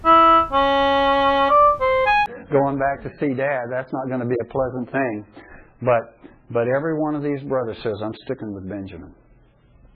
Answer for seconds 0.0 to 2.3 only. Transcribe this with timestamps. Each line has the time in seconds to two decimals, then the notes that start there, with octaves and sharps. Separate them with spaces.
0.05 E4
0.53 C#4
1.50 D5
1.80 C5
2.06 G#5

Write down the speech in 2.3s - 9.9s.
going back to see Dad. That's not going to be a pleasant thing, but but every one of these brothers says, "I'm sticking with Benjamin."